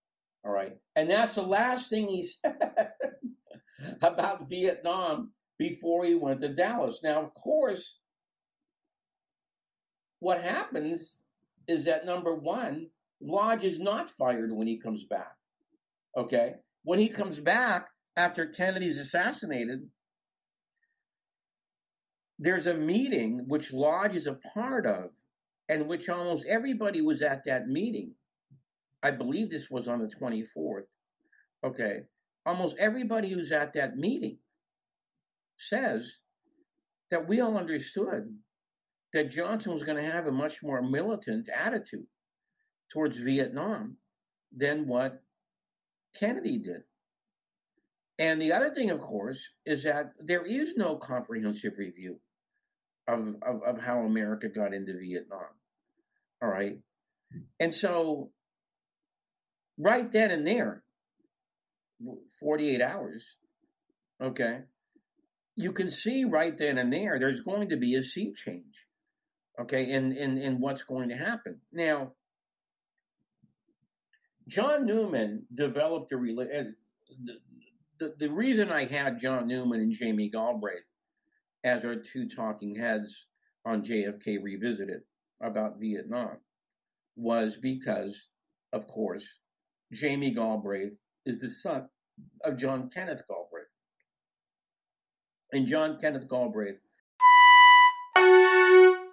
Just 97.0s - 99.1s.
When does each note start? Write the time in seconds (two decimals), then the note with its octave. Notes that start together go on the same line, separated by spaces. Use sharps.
97.22 B5
98.16 F#4 A5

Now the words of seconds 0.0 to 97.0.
All right. And that's the last thing he said about Vietnam before he went to Dallas. Now, of course, what happens is that number one, Lodge is not fired when he comes back. Okay? When he comes back after Kennedy's assassinated, there's a meeting which Lodge is a part of, and which almost everybody was at that meeting. I believe this was on the 24th. Okay. Almost everybody who's at that meeting says that we all understood that Johnson was going to have a much more militant attitude towards Vietnam than what Kennedy did. And the other thing, of course, is that there is no comprehensive review of, of, of how America got into Vietnam. All right. And so, right then and there, 48 hours, okay, you can see right then and there there's going to be a sea change, okay, in, in, in what's going to happen. Now, John Newman developed a uh, the, the, the reason I had John Newman and Jamie Galbraith as our two talking heads on JFK Revisited about Vietnam was because, of course, Jamie Galbraith is the son of John Kenneth Galbraith. And John Kenneth Galbraith